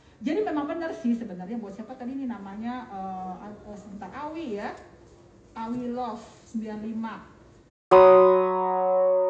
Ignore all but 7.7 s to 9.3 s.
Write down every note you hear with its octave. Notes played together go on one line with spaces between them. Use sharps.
F#3 B5 C6 D#6